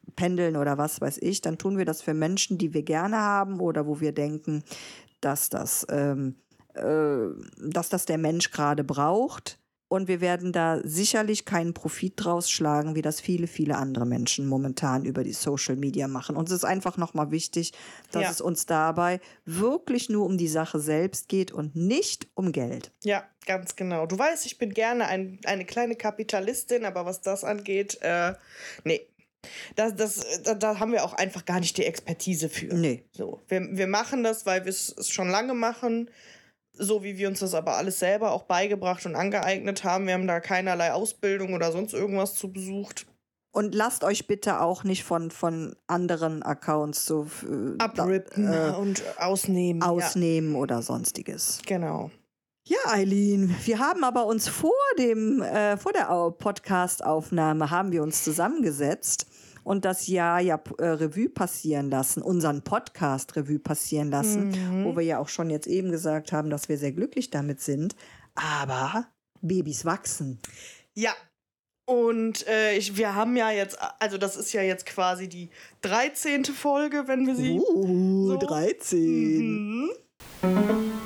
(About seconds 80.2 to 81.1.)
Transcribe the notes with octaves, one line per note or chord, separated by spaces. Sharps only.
F#3
G#3
A3